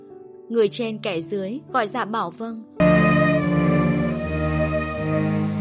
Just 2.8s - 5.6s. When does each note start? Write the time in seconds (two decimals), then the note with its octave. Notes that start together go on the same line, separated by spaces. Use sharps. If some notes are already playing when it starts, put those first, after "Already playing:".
Already playing: D2 D3 F3 D#5
3.39 D#2 D3 F3 D5
4.17 D#2 D#3 D#5
4.95 G#2 D#3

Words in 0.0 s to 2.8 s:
Người trên kẻ dưới gọi dạ bảo vâng,